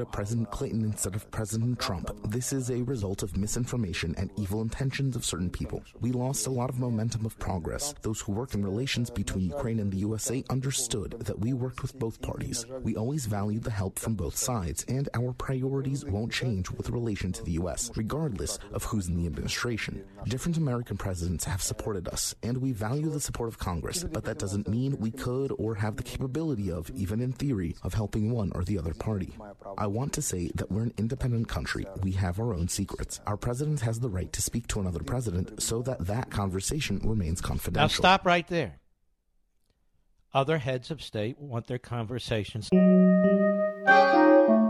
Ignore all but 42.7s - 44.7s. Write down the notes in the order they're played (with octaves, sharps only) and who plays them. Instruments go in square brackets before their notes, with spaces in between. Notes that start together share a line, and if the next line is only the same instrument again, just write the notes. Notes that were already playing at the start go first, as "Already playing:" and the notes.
[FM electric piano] F#3 [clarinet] D#5
[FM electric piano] G3
[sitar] C#4 G4 G#4 [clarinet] G5
[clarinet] D#4 [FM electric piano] F4
[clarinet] A3